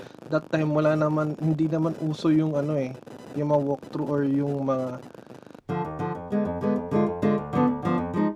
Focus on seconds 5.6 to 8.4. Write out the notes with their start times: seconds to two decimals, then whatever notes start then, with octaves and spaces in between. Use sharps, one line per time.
5.69 D3 F3
5.85 D#2
5.99 D3 F3
6.15 F2
6.30 D3 G#3 B3
6.45 F2
6.61 D3 G#3 B3
6.76 F2
6.91 D3 G#3 D4 F4
7.07 F2
7.22 D3 G#3 D4 F4
7.38 D2
7.53 D3 F3 B3 D4
7.67 D2
7.82 D3 F3 B3 D4
7.98 F2
8.14 F3 G#3 D#4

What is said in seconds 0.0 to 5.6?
That time wala naman hindi naman uso yung ano eh, yung mga walkthrough or yung mga